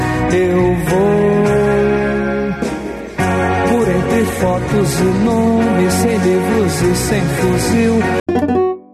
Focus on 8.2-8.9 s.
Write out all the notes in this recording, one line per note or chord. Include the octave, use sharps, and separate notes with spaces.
F4
B3
D4
B3
F#4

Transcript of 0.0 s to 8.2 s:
Eu vou entre fotos e nomes, sem livros e sem fuzil,